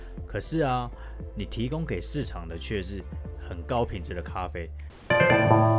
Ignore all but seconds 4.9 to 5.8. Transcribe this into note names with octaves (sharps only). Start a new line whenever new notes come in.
F3 D5
C5
A2 D5
A2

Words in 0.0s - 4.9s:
可是啊，你提供给市场的却是很高品质的咖啡，